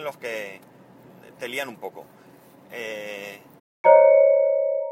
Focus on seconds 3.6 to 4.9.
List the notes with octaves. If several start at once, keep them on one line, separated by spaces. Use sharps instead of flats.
C5 C#5 D#5 A#5 C#7